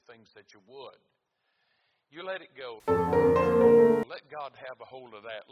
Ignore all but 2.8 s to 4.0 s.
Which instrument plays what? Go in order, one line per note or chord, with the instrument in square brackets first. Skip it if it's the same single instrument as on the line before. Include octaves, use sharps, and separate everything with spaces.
[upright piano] F2 A4
D3
A#4
F2
C5
A#3
D3 A#4
A3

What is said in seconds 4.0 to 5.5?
Let God have a hold of that.